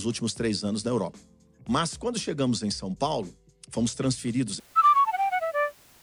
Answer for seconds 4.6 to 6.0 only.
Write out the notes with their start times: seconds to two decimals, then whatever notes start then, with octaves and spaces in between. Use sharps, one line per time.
4.76 E6
4.83 D6
4.95 C#6
5.06 A5
5.12 F#5
5.18 G5
5.31 F#5
5.41 E5
5.53 D5